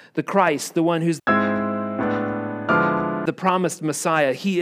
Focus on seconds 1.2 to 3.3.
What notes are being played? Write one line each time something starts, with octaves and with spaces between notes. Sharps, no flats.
G#2 G#3 C4 E4 E6 G#6
A2 G#3 B3 D4
D3 F3 G#3 B3 E4 D6 F6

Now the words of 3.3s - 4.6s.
the promised Messiah. He